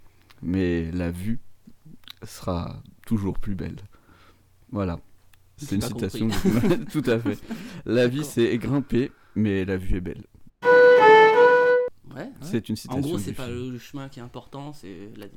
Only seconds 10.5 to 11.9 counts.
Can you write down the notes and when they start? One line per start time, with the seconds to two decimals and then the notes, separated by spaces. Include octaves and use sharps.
10.64 B4
11.00 A4
11.36 B4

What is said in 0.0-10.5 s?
mais la vue sera toujours plus belle. Voilà. C'est une citation. Tout à fait. La vie, c'est grimper, mais la vue est belle.